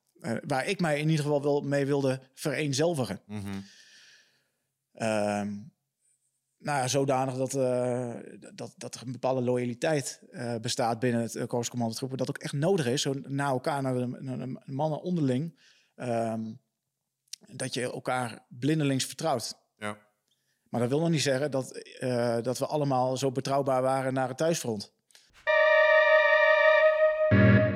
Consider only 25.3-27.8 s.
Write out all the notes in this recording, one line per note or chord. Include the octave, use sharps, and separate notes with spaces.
D5 D#5 A#5
G2 A#2 C#4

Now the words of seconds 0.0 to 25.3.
eh, waar ik mij in ieder geval wel mee wilde vereenzelvigen. Ehm, nou ja, zodanig dat, eh, dat, dat er een bepaalde loyaliteit eh, bestaat binnen het uh, Korps Commandotroepen. Dat ook echt nodig is, zo na elkaar, naar de, naar de mannen onderling. ehm, dat je elkaar blindelings vertrouwt. Ja. Maar dat wil nog niet zeggen dat, eh, dat we allemaal zo betrouwbaar waren naar het thuisfront.